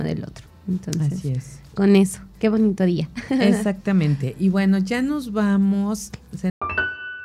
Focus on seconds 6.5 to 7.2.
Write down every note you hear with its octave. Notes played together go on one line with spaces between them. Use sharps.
D6
E7
F#6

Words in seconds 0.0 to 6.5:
del otro. Entonces, Así es. Con eso, qué bonito día. Exactamente. Y bueno, ya nos vamos, se